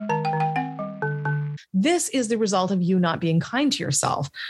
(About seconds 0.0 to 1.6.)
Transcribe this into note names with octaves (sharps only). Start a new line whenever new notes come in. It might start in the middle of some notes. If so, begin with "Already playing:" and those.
Already playing: G#3
D#3 A5
G5
D#3
G5
C4 F#5
G3
D3
D3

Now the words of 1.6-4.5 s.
this is the result of you not being kind to yourself.